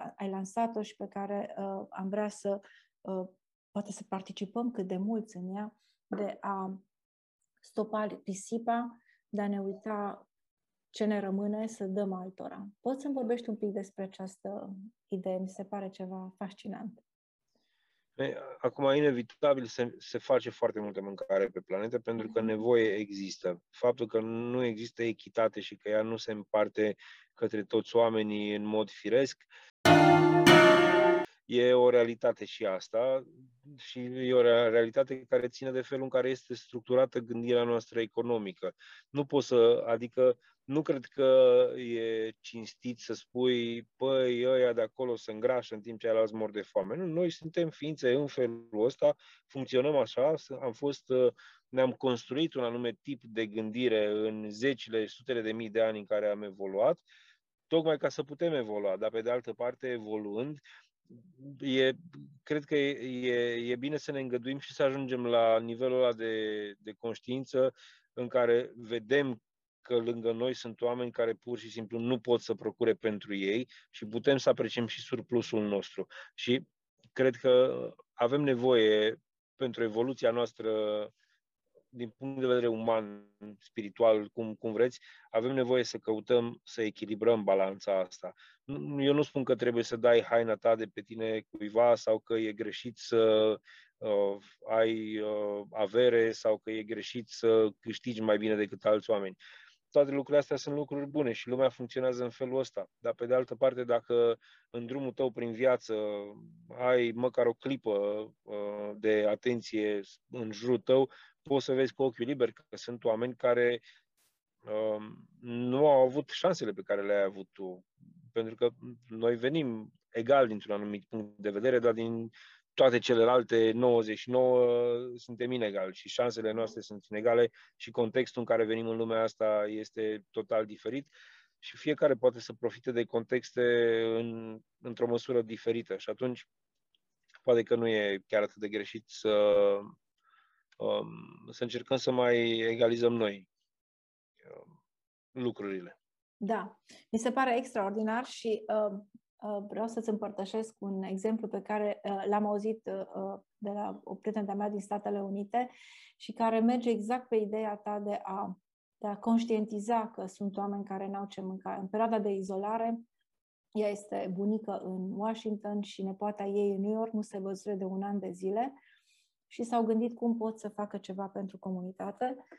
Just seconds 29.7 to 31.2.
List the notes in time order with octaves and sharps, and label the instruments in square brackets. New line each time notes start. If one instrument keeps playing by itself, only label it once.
[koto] D#3 D4 [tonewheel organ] F4 A5 [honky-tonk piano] F5
[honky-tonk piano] F3 D#4 [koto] F#3 F#4 D5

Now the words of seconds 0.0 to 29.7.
ai lansat-o și pe care uh, am vrea să uh, poate să participăm cât de mulți în ea, de a stopa risipa, de a ne uita ce ne rămâne să dăm altora. Poți să-mi vorbești un pic despre această idee? Mi se pare ceva fascinant. Acum, inevitabil, se, se face foarte multă mâncare pe planetă pentru că nevoie există. Faptul că nu există echitate și că ea nu se împarte către toți oamenii în mod firesc